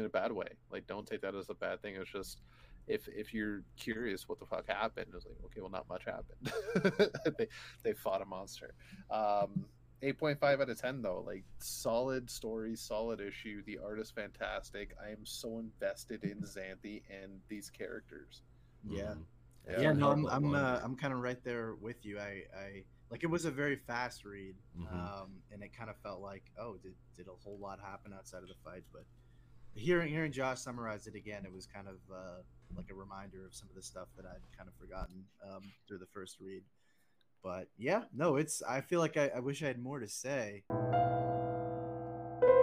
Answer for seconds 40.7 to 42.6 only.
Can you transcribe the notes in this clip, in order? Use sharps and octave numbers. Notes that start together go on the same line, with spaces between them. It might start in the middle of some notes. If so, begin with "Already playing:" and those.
Already playing: B1 A2 G#3 B3
F5
B4
C5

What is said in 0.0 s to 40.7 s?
in a bad way. Like don't take that as a bad thing. It's just if if you're curious what the fuck happened, it's like okay, well, not much happened. they they fought a monster. Um, 8.5 out of 10 though. Like solid story, solid issue. The art is fantastic. I am so invested in Xanthe and these characters. Yeah. Mhm. Yeah, Yeah, no, I'm I'm uh, I'm kind of right there with you. I I like it was a very fast read, Mhm. um, and it kind of felt like oh, did did a whole lot happen outside of the fight? But hearing hearing Josh summarize it again, it was kind of uh, like a reminder of some of the stuff that I'd kind of forgotten um, through the first read. But yeah, no, it's. I feel like I, I wish I had more to say,